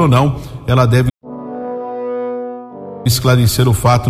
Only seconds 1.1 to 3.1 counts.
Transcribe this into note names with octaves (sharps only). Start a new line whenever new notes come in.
D2 B2 D3 F#3 A3 B3
G2 D3 G3 A#3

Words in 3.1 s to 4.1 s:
esclarecer o fato